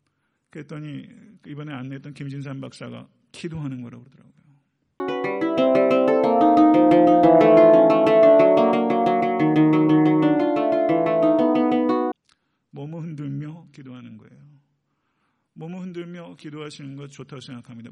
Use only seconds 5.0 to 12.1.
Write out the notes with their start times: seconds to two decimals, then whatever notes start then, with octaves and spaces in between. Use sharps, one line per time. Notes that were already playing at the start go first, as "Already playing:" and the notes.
Already playing: C#4 F#4
5.08 B4
5.24 G3
5.41 E4
5.58 C4
5.75 G3
5.91 C4
6.08 A4
6.24 A#3
6.41 D#4
6.57 D#4
6.74 F3
6.91 F3
7.07 D#4
7.23 E3
7.41 A3
7.57 F4
7.73 C#4
7.90 A3
8.07 A3
8.23 D4
8.39 F#3
8.57 A#3
8.73 A#3
8.90 F#3
9.06 F#3
9.22 F#3
9.40 D#3
9.56 D#3
9.73 F#3
9.89 D#3
10.05 F#3
10.22 D4
10.40 F4
10.56 A3
10.72 F4
10.89 E3
11.06 A3
11.22 D#4
11.39 B3
11.55 B3
11.72 B3
11.89 F#4